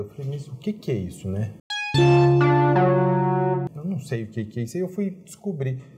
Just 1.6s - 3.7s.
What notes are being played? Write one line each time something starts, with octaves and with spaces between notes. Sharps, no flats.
G#5
C#3 F4 A5
D4
F#3